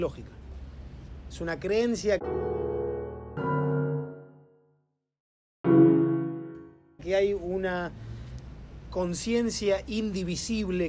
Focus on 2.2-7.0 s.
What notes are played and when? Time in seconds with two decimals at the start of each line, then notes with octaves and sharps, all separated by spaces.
2.21 D#1 C#2 F#4
3.37 F#2 D3 B3 C4 B5 F6
5.64 C#3 E3 F#3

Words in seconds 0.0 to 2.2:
lógica. Es una creencia